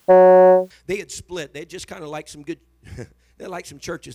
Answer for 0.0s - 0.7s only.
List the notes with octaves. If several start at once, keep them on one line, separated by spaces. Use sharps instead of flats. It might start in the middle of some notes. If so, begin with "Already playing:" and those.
F#3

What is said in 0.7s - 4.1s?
They had split. They just kind of like some good, they like some churches.